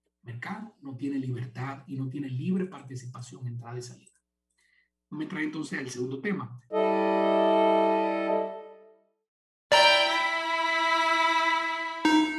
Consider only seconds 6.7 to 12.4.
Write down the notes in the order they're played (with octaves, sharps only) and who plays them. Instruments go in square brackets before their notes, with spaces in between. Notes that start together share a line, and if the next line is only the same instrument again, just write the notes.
[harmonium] G3 E4 A4 D#5
[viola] E4 G5 [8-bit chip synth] D5 A#5
[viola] E4 B5
[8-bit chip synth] D#4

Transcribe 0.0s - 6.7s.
mercado, no tiene libertad y no tiene libre participación, entrada y salida. Me trae entonces al segundo tema.